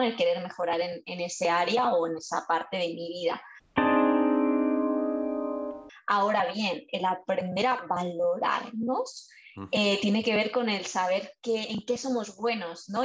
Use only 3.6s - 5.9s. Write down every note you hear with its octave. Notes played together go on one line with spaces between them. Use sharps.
C4 D4 D#4 G#4 A5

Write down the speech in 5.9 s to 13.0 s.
Ahora bien, el aprender a valorarnos eh, tiene que ver con el saber en qué somos buenos, ¿no?